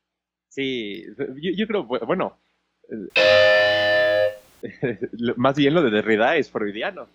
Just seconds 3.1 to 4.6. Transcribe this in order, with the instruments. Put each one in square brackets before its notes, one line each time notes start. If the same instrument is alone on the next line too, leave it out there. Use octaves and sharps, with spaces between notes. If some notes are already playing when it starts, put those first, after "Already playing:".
[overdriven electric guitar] C5 D#5